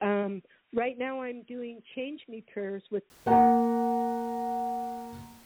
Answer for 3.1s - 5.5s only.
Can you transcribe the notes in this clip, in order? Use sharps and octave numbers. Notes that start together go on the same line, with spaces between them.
A#3 F#5 A#5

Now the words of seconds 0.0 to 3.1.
um, right now, I'm doing Change Me prayers with